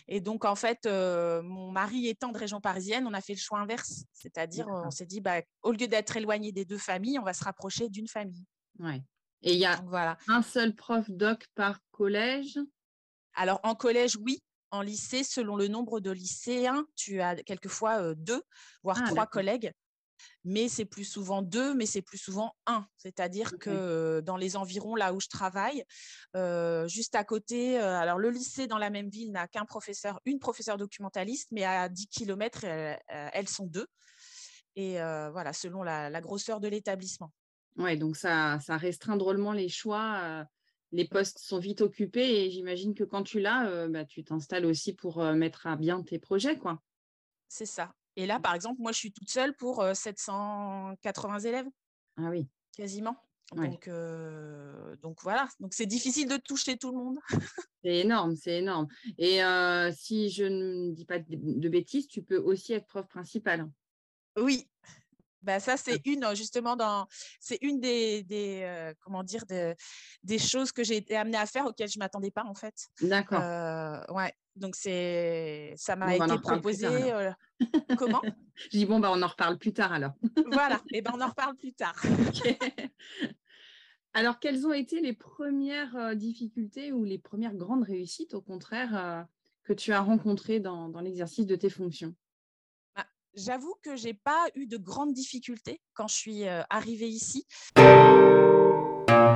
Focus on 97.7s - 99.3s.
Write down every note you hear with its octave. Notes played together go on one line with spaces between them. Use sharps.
C3 D#3 G3 A4 A#4
A#2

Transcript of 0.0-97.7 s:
Et donc, en fait, euh, mon mari étant de région parisienne, on a fait le choix inverse. C'est-à-dire, on s'est dit, bah, au lieu d'être éloigné des deux familles, on va se rapprocher d'une famille. Ouais. Et il y a voilà. un seul prof doc par collège? Alors, en collège, oui. En lycée, selon le nombre de lycéens, tu as quelquefois euh, deux, voire ah, trois collègues mais c'est plus souvent deux, mais c'est plus souvent un. C'est-à-dire que euh, dans les environs, là où je travaille, euh, juste à côté, euh, alors le lycée dans la même ville n'a qu'un professeur, une professeure documentaliste, mais à 10 km, elles sont deux. Et voilà, selon la, grosseur de l'établissement. Oui, donc ça, ça restreint drôlement les choix. les postes sont vite occupés et j'imagine que quand tu l'as, bah, tu t'installes aussi pour mettre à bien tes projets, quoi. C'est ça. Et là, par exemple, moi, je suis toute seule pour 780 euh, élèves. Ah oui. Quasiment. Donc, euh, donc voilà, donc c'est difficile de toucher tout le monde. c'est énorme, c'est énorme. Et euh, si je ne dis pas de, bêtises, tu peux aussi être prof principale. Oui, bah ça c'est une justement dans c'est une des, des comment dire des choses que j'ai été amenée à faire auxquelles je m'attendais pas en fait. D'accord. ouais, donc, c'est, ça m'a été proposé. Euh, comment? Je dis, bon, bah, on en reparle plus tard alors. voilà, et ben, on en reparle plus tard. Alors, quelles ont été les premières euh, difficultés ou les premières grandes réussites, au contraire, euh, que tu as rencontrées dans, l'exercice de tes fonctions? Bah, J'avoue que je n'ai pas eu de grandes difficultés quand je suis arrivée ici.